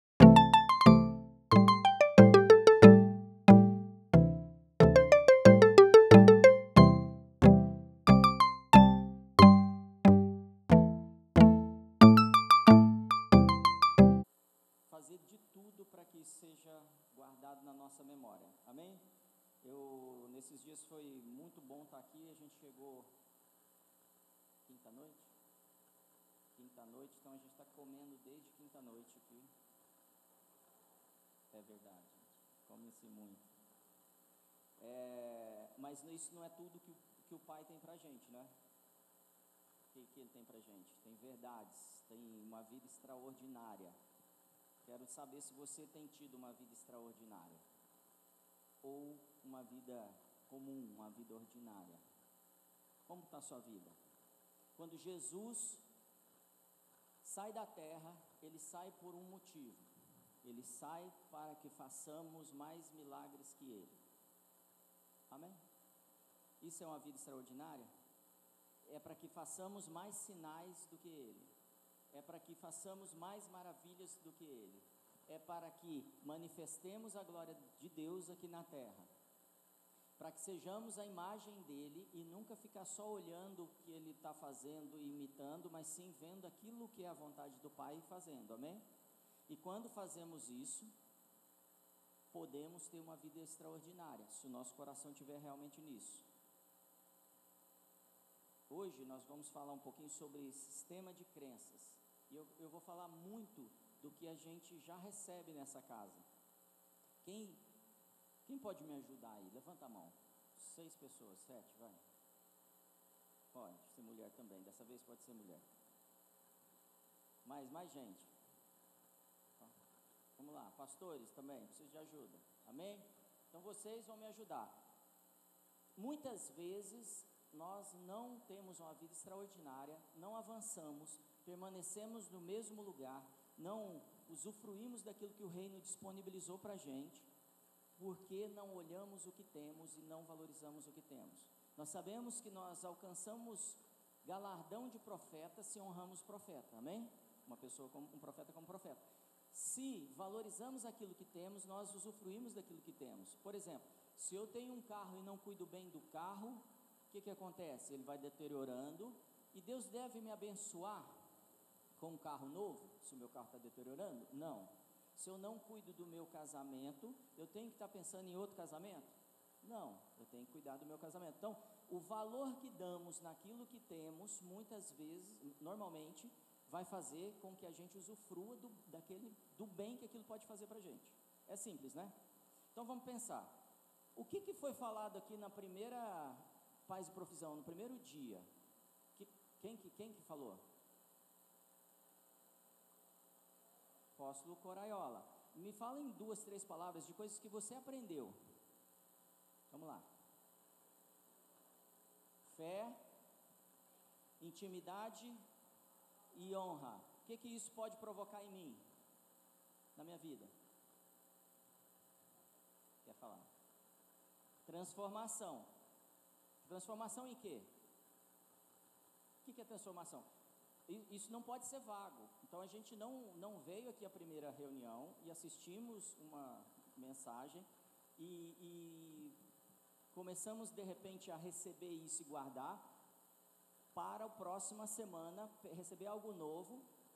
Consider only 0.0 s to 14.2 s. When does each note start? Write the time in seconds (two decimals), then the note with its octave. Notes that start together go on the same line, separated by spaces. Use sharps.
0.20 C2 C3 E3 A3
0.36 A5
0.54 A5
0.69 C6
0.81 C6
0.86 C2 C3 E3 A3 D6
1.51 A2 G3 C6
1.68 C6
1.85 G5
2.01 D5
2.18 A2 G3 C5
2.34 G4
2.50 A4
2.67 A4
2.82 A2 G3 A4
3.48 A2 G3
4.14 D2 C3 E3
4.80 D2 C3 E3 A4
4.96 C5
5.12 D5
5.28 C5
5.45 A2 G3 C5
5.62 A4
5.78 G4
5.94 A4
6.11 A2 A4
6.14 G3
6.28 A4
6.44 C5
6.76 E2 C3 E3 G3 C6
7.42 E2 C3 E3 G3
8.07 C2 C3 G3 D6
8.24 D6
8.40 C6
8.73 C2 C3 G3 A5
9.39 G2 G3 C6
10.05 G2 G3
10.70 E2 E3 A3
11.36 E2 E3 A3
12.01 A2 A3 D6
12.17 E6
12.34 D6
12.51 D6
12.67 A2 A3 D6
13.11 D6
13.32 E2 C3 G3 D6
13.49 C6
13.65 C6
13.82 D6
13.98 E2 C3 G3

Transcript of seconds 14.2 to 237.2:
fazer de tudo para que isso seja guardado na nossa memória. Amém? Eu nesses dias foi muito bom estar aqui. A gente chegou quinta noite, quinta noite, então a gente está comendo desde quinta noite aqui. É verdade, come-se muito. É, mas isso não é tudo que, que o Pai tem pra gente, né? O que, que Ele tem pra gente? Tem verdades, tem uma vida extraordinária. Quero saber se você tem tido uma vida extraordinária ou uma vida comum, uma vida ordinária. Como está a sua vida? Quando Jesus sai da terra, ele sai por um motivo. Ele sai para que façamos mais milagres que ele. Amém? Isso é uma vida extraordinária? É para que façamos mais sinais do que ele. É para que façamos mais maravilhas do que ele. É para que manifestemos a glória de Deus aqui na terra. Para que sejamos a imagem dele e nunca ficar só olhando o que ele está fazendo e imitando, mas sim vendo aquilo que é a vontade do Pai e fazendo. Amém? E quando fazemos isso, podemos ter uma vida extraordinária, se o nosso coração estiver realmente nisso. Hoje nós vamos falar um pouquinho sobre sistema de crenças. E eu, eu vou falar muito do que a gente já recebe nessa casa. Quem, quem pode me ajudar aí? Levanta a mão. seis pessoas, sete, vai. Pode ser mulher também, dessa vez pode ser mulher. Mais, mais gente. Vamos lá, pastores também, preciso de ajuda. Amém? Então vocês vão me ajudar. Muitas vezes nós não temos uma vida extraordinária, não avançamos, permanecemos no mesmo lugar, não usufruímos daquilo que o reino disponibilizou para a gente, porque não olhamos o que temos e não valorizamos o que temos. Nós sabemos que nós alcançamos galardão de profeta se honramos profeta, amém? Uma pessoa como um profeta como profeta. Se valorizamos aquilo que temos, nós usufruímos daquilo que temos. Por exemplo, se eu tenho um carro e não cuido bem do carro, o que, que acontece? Ele vai deteriorando e Deus deve me abençoar com um carro novo, se o meu carro está deteriorando? Não. Se eu não cuido do meu casamento, eu tenho que estar tá pensando em outro casamento? Não, eu tenho que cuidar do meu casamento. Então, o valor que damos naquilo que temos, muitas vezes, normalmente, vai fazer com que a gente usufrua do, daquele, do bem que aquilo pode fazer para a gente. É simples, né? Então vamos pensar. O que, que foi falado aqui na primeira paz e profissão, no primeiro dia? Que, quem, que, quem que falou? Apóstolo Coraiola. Me fala em duas, três palavras de coisas que você aprendeu. Vamos lá. Fé, intimidade, e honra, o que, que isso pode provocar em mim, na minha vida? Quer falar? Transformação. Transformação em quê? O que, que é transformação? Isso não pode ser vago. Então a gente não, não veio aqui à primeira reunião e assistimos uma mensagem e, e começamos de repente a receber isso e guardar para a próxima semana receber algo novo